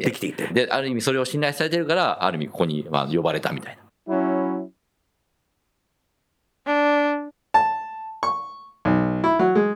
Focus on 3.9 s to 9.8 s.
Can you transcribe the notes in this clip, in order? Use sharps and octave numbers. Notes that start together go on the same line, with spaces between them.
F#3 C#4 E4
D4
A5
C#6
B1
E4
F#3
G#3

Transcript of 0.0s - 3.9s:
できていてで、ある意味それを信頼されてるから、ある意味ここにまあ呼ばれたみたいな。